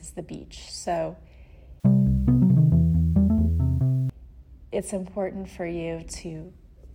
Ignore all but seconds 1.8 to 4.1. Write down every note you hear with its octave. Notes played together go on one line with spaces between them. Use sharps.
C3 G3
C2
C3 B3
F#3
C3
D#3
E2 E3
E2
E2 G3
A3
E2
C3
C3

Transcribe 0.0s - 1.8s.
is the beach. So